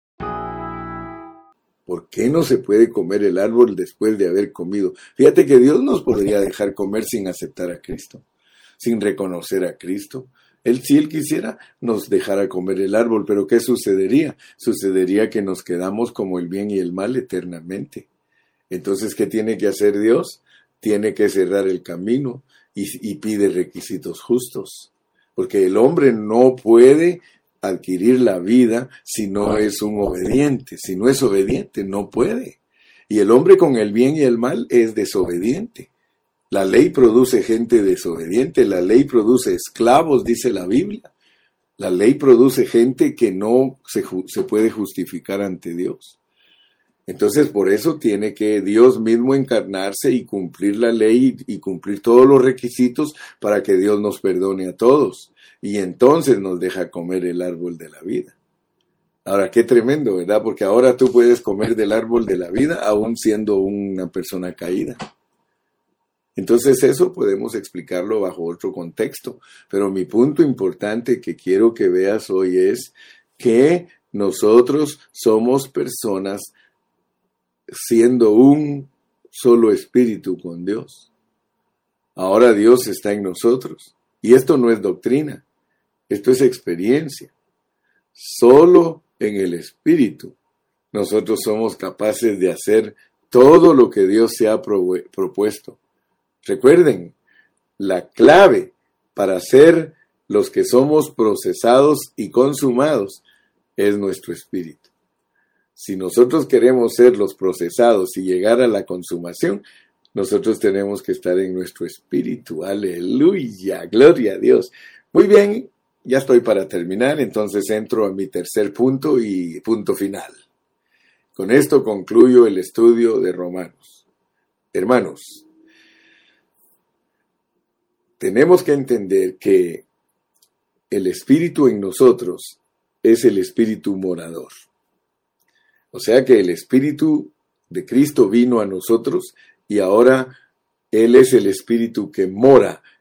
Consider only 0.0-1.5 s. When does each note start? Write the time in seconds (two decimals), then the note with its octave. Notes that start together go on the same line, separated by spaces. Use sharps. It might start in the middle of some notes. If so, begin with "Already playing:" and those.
0.20 A#1 E4 F#4 G#4 G5 D#6